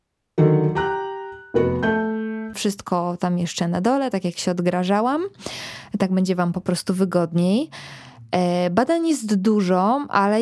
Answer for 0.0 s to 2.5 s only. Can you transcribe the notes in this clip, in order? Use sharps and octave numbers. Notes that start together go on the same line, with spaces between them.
D3 D#3 F#3
G4 A#5 F#6
F1 B3 F#4
A3 G6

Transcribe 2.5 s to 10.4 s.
wszystko tam jeszcze na dole, tak jak się odgrażałam. Tak będzie Wam po prostu wygodniej. E, badań jest dużo, ale